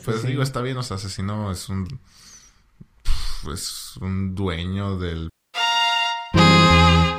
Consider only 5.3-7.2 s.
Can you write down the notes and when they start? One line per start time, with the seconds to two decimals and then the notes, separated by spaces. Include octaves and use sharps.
5.55 F5 A#5
6.34 F#2 E3 G3 C4 G#4
6.70 E2